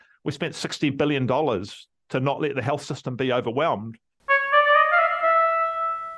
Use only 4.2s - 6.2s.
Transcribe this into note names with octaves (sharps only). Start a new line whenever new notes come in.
C#5
D5
D5
D#5
F5
E5
E5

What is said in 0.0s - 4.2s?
we spent sixty billion dollars to not let the health system be overwhelmed,